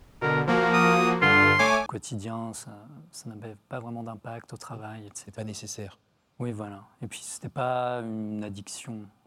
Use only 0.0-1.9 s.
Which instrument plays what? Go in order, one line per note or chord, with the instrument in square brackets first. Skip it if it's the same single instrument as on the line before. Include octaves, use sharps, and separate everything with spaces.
[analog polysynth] B2 D3 [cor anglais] A#4
[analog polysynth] F3 A#3 F#4 [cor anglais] A#4
[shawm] D#6
[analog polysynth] G2 D3 [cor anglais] F4 [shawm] C6
[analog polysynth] A3 G#5 D6 [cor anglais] C#5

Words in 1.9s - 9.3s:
quotidien, ça, n'avait pas vraiment d'impact au travail. C'est pas nécessaire. Oui, voilà. Et puis, c'était pas une addiction